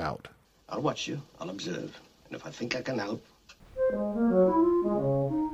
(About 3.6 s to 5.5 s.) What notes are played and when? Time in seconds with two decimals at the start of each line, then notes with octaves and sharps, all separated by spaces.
3.76 C5
3.91 G#3
4.14 A#3
4.29 F#3
4.47 E4
4.60 F4
4.83 G#3
4.96 C#3
5.29 D#4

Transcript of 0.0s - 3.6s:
out." I'll watch you. I'll observe. And if I think I can help,